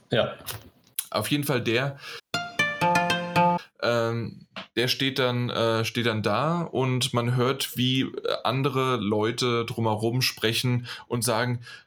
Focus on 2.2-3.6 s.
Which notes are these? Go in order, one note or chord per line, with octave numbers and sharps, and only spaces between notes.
F5
D5
F3
F4
C5
F3